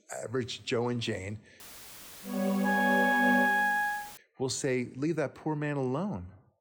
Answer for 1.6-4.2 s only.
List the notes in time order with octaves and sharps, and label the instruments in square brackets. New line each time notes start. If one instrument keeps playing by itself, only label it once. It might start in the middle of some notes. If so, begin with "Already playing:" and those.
[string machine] G3 B3 C#5
[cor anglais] G#5